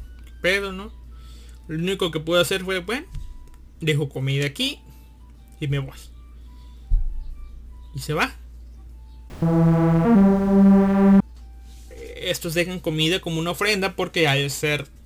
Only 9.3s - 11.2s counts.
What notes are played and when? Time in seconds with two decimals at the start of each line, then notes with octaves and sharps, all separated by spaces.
9.42 E3
10.05 A#3
10.15 G3